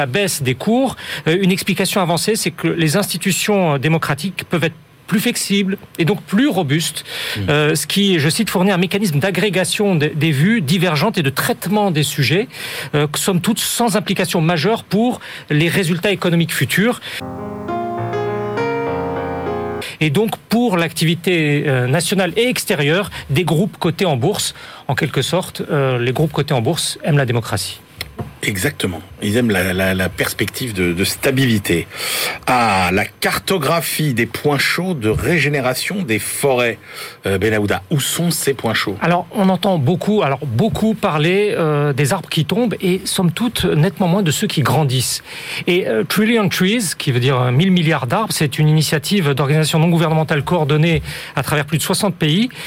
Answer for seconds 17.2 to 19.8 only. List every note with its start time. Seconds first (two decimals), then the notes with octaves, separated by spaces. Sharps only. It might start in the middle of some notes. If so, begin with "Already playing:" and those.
Already playing: G#1 F2 C3
17.38 G#3
17.68 A#2 F4
17.98 A#1
18.13 G#4
18.27 G#3
18.57 C#3 A#4
18.87 F2
19.16 F2
19.46 A#2 G#4